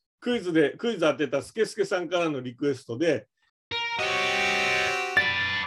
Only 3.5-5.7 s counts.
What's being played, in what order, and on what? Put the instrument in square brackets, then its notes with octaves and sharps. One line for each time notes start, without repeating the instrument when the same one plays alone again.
[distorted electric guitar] A#4
[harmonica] C4 F#4 G4 [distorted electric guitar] C#5 D#5
[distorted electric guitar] B4 D5 [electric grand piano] A6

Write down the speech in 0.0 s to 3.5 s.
クイズで、クイズ当てたスケスケさんからのリクエストで、